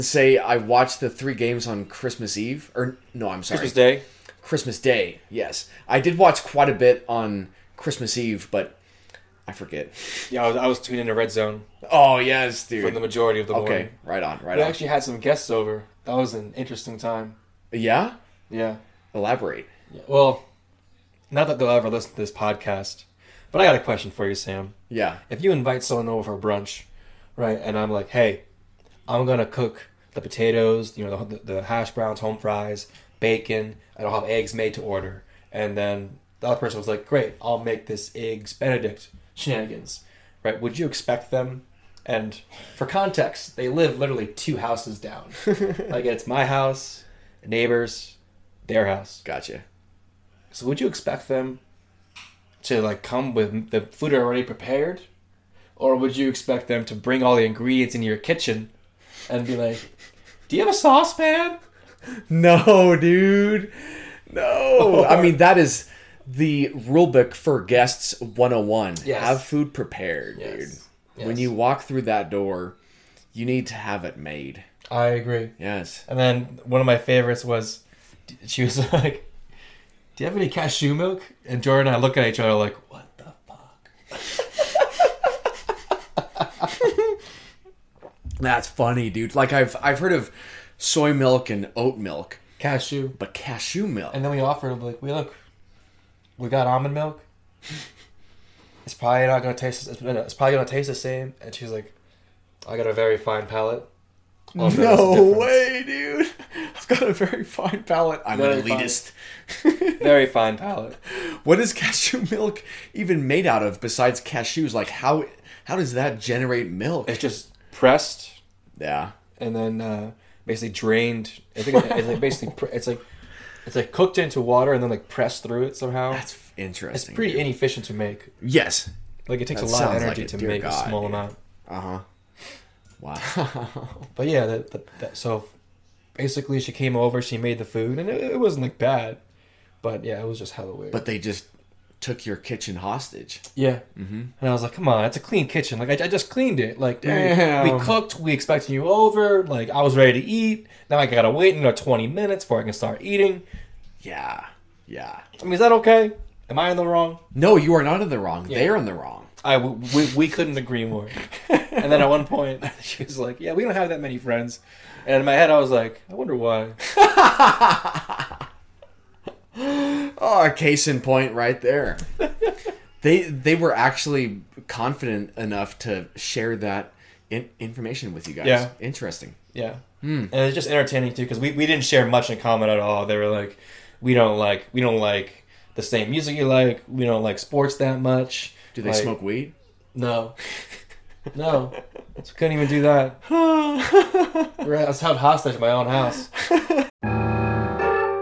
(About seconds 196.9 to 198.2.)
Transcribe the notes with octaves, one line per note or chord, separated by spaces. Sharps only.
D#2 A2 E3 F#3 G3 G#5
G4 A4 A#4 C#5 A5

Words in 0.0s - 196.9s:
say I watched the three games on Christmas Eve. Or, no, I'm sorry. Christmas Day. Christmas Day, yes. I did watch quite a bit on Christmas Eve, but I forget. Yeah, I was, I was tuned into Red Zone Oh, yes, dude. for the majority of the okay, morning. right on, right on. We on. actually had some guests over. That was an interesting time. yeah? Yeah. Elaborate. Well, not that they'll ever listen to this podcast, but I got a question for you, Sam. Yeah. If you invite someone over for brunch, right, and I'm like, hey, I'm gonna cook the potatoes, you know, the, the hash browns, home fries, bacon, and I'll have eggs made to order, and then the other person was like, great, I'll make this eggs Benedict shenanigans, right? Would you expect them? And for context, they live literally two houses down. like it's my house, neighbors, their house. Gotcha. So would you expect them to like come with the food already prepared, or would you expect them to bring all the ingredients into your kitchen and be like, "Do you have a saucepan?" No, dude. No. I mean, that is the rule book for guests 101. Yes. Have food prepared, Yes. dude. When you walk through that door, you need to have it made. I agree. Yes. And then one of my favorites was, she was like, "Do you have any cashew milk?" And Jordan and I look at each other like, "What the fuck?" That's funny, dude. Like I've I've heard of soy milk and oat milk, Cashew. but cashew milk. And then we offered like, "We look, we got almond milk. It's probably not gonna taste. It's, it's probably gonna taste the same." And she's like, "I got a very fine palate." No way, dude. I've got a very fine palate. I'm an Very fine. elitist. Very fine palate. What is cashew milk even made out of besides cashews? Like how how does that generate milk? It's just pressed Yeah. and then uh, basically drained. I think it's like basically it's like it's like cooked into water and then like pressed through it somehow. That's interesting. It's pretty dude. inefficient to make. Yes. Like it takes That a lot of energy like to make God, a small dude. amount. Uh huh. Wow. But yeah, that, that, that, so basically she came over, she made the food, and it, it wasn't like bad. But yeah, it was just hella weird. but they just took your kitchen hostage. yeah, mm-hmm. and I was like, "Come on, it's a clean kitchen. Like I, I just cleaned it. Like we, Damn. we cooked, we expecting you over. Like I was ready to eat. Now I gotta wait another twenty minutes before I can start eating. Yeah. Yeah. I mean, is that okay? Am I in the wrong? No, you are not in the wrong. Yeah. They're in the wrong. I we, we couldn't agree more. and then at one point, she was like, "Yeah, we don't have that many friends." And in my head, I was like, "I wonder why." Oh, case in point right there. they they were actually confident enough to share that in, information with you guys. Yeah. Interesting. Yeah. Hmm. And it's just entertaining too because we, we didn't share much in common at all. They were like, we don't like we don't like the same music you like. We don't like sports that much. Do they Like, smoke weed? No. No. So couldn't even do that. We're- I was held hostage in my own house.